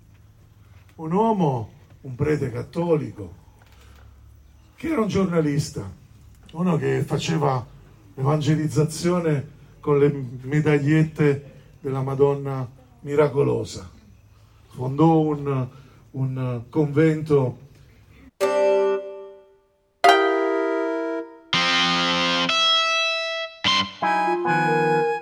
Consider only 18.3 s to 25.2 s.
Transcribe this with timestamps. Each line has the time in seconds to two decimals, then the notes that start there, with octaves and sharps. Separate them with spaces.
18.41 G3 C4 D4
20.04 E4 G4 A#4 F5 G5 D#6 B6
21.54 F3 C4
22.50 E5
23.65 G2 C6
24.02 F#3 D#4 E4 G#5
24.26 F4
24.45 D#3 F3 B3 G#5
24.66 A#4